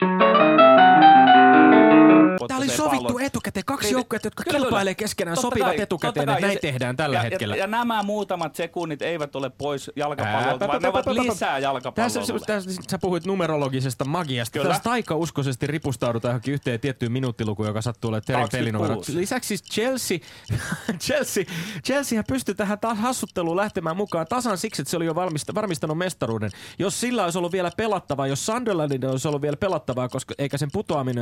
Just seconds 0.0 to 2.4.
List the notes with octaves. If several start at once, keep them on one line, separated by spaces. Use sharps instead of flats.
F#3
A3 C#5
D5
D#3 D#5
C3 E5
F#3 F#5
D#3
G5
C3
F#5
C3
D#3
A3
D#3
F#3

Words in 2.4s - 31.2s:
potkaisee oli sovittu pallon. etukäteen. Kaksi Niin, joukkuetta, jotka kyllä, kilpailee keskenään, Totta sopivat kai, etukäteen, että näin tehdään tällä ja, hetkellä. Ja, ja nämä muutamat sekunnit eivät ole pois jalkapallolta, vaan ne ovat lisää jalkapallolta. Tässä, tässä, sä puhuit numerologisesta magiasta. Kyllä. taas taikauskoisesti ripustaudutaan johonkin yhteen tiettyyn minuuttilukuun, joka sattuu olemaan Terin 26. pelinumero. Lisäksi siis Chelsea, Chelsea, Chelsea pystyi tähän taas hassutteluun lähtemään mukaan tasan siksi, että se oli jo valmista, varmistanut mestaruuden. Jos sillä olisi ollut vielä pelattavaa, jos Sunderlandin olisi ollut vielä pelattavaa, koska eikä sen putoaminen